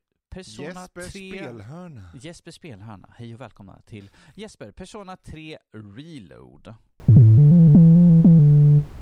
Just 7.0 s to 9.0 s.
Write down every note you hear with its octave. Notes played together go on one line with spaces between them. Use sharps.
G#2
B2
A2
D3
F3
E3
D3
E3
F3
E3
E3
D3